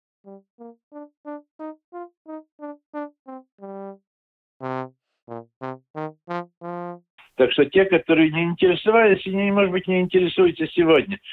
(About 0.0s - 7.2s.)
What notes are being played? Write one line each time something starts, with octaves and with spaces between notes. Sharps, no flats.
G3
A#3
D4
D4
D#4
F4
D#4
D4
D4
C4
G3
C3
A#2
C3
D#3
F3
F3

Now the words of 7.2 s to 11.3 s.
Так что те, которые не интересовались, они, может быть, не интересуются сегодня.